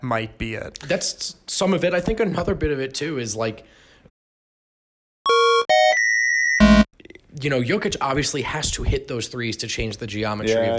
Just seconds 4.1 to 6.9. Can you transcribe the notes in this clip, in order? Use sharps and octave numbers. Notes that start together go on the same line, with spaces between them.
A#4 C#6
D#5 F#5
A#6 B6
A1 G#3 A3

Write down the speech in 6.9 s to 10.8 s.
you know, Jokic obviously has to hit those threes to change the geometry Yeah, of